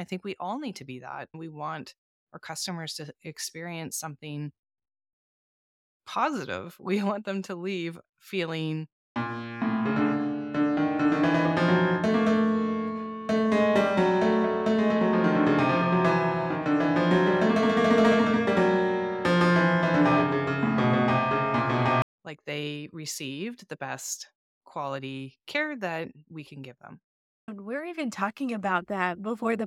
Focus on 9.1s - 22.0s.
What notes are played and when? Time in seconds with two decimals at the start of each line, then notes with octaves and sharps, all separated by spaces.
9.16 A#2
9.62 A2
9.85 C#3
9.96 D3
10.54 D3
10.77 D#3
10.99 D3
11.12 D#3
11.23 E3
11.34 E3
11.45 E3
11.57 F3
11.68 F#3
12.04 A3
12.14 A#3
12.26 A3
13.29 A3
13.52 G#3
13.76 G3
13.97 F#3
14.21 A3
14.44 A3
14.66 A3
14.78 G#3
14.90 A3
15.01 F#3
15.13 F3
15.24 D#3
15.35 D3
15.46 C#3
15.58 C3
15.69 F3
15.82 F3
15.92 F#3
16.05 E3
16.50 D#3
16.66 D3
16.80 E3
16.96 F3
17.11 F#3
17.26 G3
17.41 A3
17.49 A#3
17.56 A3
17.63 A#3
17.70 A3
17.77 A#3
17.84 A3
17.90 A#3
17.98 A3
18.05 A#3
18.12 A3
18.19 A#3
18.26 A3
18.34 A#3
18.47 G3
18.57 F#3
19.25 F3
19.41 F3
19.56 E3
19.83 E3
19.94 D3
20.05 C3
20.17 C#3
20.32 C#3
20.47 C#3
20.63 A2
20.78 B2
20.93 B2
21.08 C3
21.31 C#3
21.54 A#2
21.70 B2
21.85 C3